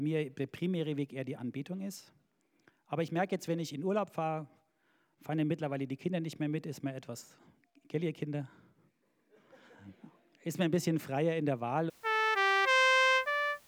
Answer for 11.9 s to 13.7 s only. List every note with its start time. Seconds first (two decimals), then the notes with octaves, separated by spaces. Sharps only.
12.05 A4
12.36 G4
12.66 C5
13.27 D5